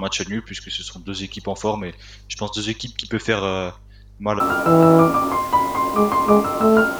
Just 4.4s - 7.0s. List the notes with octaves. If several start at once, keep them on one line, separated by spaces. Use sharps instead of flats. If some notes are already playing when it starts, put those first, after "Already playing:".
Already playing: D6 E6
F6
E3 E6
E6
D6
D6
C6
B5
C6
G#3 D6
C6
G#3 D6
E6
A3 E6
F6